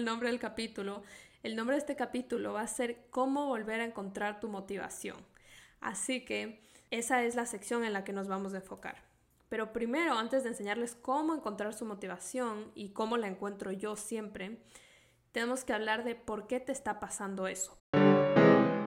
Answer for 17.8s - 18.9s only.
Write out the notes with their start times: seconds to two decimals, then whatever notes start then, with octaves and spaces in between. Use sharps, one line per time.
17.93 D3 G3 C#5
18.36 C3 E3 G#3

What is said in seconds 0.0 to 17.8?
el nombre del capítulo. El nombre de este capítulo va a ser cómo volver a encontrar tu motivación. Así que esa es la sección en la que nos vamos a enfocar. Pero primero, antes de enseñarles cómo encontrar su motivación y cómo la encuentro yo siempre, tenemos que hablar de por qué te está pasando eso,